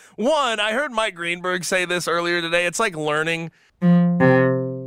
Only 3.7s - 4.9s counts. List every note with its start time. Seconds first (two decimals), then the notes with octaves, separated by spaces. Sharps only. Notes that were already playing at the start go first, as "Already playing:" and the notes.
3.82 F3
4.20 C3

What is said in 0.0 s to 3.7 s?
One, I heard Mike Greenberg say this earlier today. It's like learning